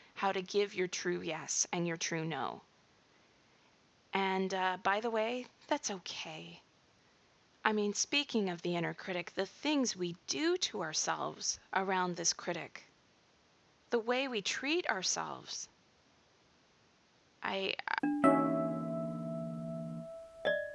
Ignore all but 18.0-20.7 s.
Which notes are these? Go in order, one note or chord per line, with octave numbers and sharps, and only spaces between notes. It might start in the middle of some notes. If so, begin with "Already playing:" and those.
D4
D3 E3 A#3 C#4 D#4 F#4 E5
D5 D#5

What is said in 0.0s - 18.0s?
how to give your true yes and your true no. And uh, by the way, that's okay. I mean, speaking of the inner critic, the things we do to ourselves around this critic, the way we treat ourselves. I,